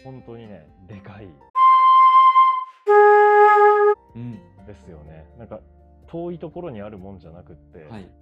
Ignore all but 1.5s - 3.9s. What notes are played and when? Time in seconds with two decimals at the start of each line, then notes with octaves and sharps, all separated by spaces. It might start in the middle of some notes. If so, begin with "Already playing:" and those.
1.56 C6
2.87 G#4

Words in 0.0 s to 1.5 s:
本当にねでかい